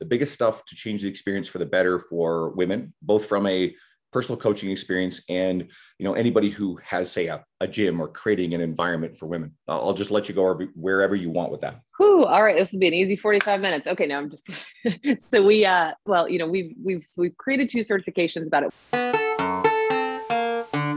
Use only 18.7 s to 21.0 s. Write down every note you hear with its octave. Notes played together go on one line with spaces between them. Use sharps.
B3
A4
F#2
A4
C4
A#3
D3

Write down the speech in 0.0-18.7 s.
The biggest stuff to change the experience for the better for women, both from a personal coaching experience and you know anybody who has say a, a gym or creating an environment for women. I'll just let you go wherever you want with that. Whew, all right this will be an easy 45 minutes. Okay now i'm just so we uh well you know we've we've we've created two certifications about it.